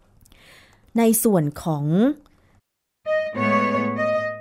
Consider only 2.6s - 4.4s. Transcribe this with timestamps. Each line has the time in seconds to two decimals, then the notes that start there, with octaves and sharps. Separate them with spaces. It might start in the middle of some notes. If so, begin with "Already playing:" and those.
3.06 D#5
3.36 A2 G#3 B3 C#5
3.97 D#5